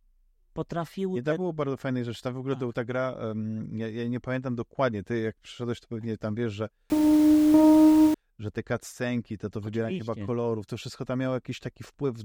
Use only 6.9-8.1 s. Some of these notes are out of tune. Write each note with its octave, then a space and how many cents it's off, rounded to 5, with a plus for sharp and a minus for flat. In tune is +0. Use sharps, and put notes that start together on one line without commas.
D#4 -40
D#4 -5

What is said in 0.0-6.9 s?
potrafił... Nie, to było bardzo fajnej rzeczy. Tam w ogóle to, ta gra, um, ja, ja nie pamiętam dokładnie, ty jak przyszedłeś, to pewnie tam wiesz, że,